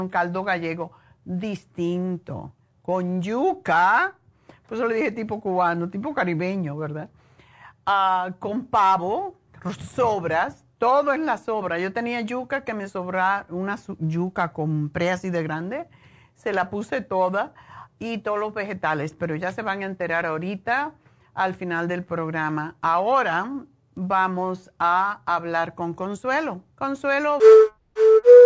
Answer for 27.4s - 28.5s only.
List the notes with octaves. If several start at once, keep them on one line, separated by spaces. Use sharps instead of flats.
A4
A4
B4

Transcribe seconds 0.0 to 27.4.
un caldo gallego distinto, con yuca, pues eso le dije tipo cubano, tipo caribeño, ¿verdad? Ah, con pavo, sobras, todo en la sobra. Yo tenía yuca que me sobra, una yuca compré así de grande, se la puse toda y todos los vegetales, pero ya se van a enterar ahorita al final del programa. Ahora vamos a hablar con Consuelo. Consuelo,